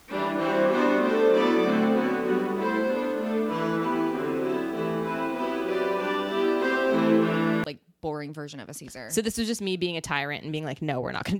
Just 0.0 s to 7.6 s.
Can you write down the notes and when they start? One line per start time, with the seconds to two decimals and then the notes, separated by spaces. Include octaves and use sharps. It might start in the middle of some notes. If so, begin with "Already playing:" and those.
0.08 E3 G3 D4
0.39 E3 G3 C4 F#4 C5
0.71 G3 B3 D4 F#4 C5
1.02 A3 D4 A4 C5
1.32 F#3 B3 E4 A4 D5
1.64 D3 A3 C4 F#4
1.94 D3 F#3 B3 F#4
2.25 G3 B3 F#4
2.56 A3 E4 A4 C5
2.87 B3 D4 A4
3.18 A3 D4 A4
3.49 E3 A3 E4 B4
3.81 B3 E4 G4 B4
4.11 D3 F#3 C4
4.43 B3 E4 G4
4.73 E3 A3 E4
5.05 C4 E4 B4
5.35 F#3 B3 E4 G4 B4
5.67 C4 G4 B4 D5
5.98 G3 D4 G4 D5
6.29 B3 E4 G4
6.60 C4 G4 C5
6.91 E3 A3 E4
7.21 E3 A3 D4